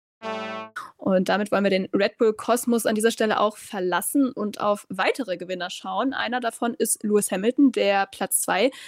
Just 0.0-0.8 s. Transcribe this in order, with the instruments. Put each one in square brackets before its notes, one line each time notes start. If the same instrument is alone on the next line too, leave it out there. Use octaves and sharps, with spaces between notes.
[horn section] A2 G3 A3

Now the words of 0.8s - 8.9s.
Und damit wollen wir den Red Bull Kosmos an dieser Stelle auch verlassen und auf weitere Gewinner schauen. Einer davon ist Lewis Hamilton, der Platz zwei